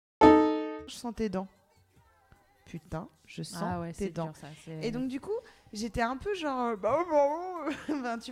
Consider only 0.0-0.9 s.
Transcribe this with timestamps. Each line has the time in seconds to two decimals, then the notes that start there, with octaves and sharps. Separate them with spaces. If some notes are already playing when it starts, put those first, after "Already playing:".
0.21 D#4 A4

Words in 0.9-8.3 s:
je sens tes dents putain je sens Ah ouais, tes dents dur ça. c'est- et donc du coup, j'étais un peu genre euh, bah, bah, bah. Enfin, tu